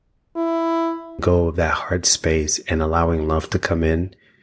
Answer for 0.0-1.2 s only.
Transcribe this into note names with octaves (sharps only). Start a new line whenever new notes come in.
E4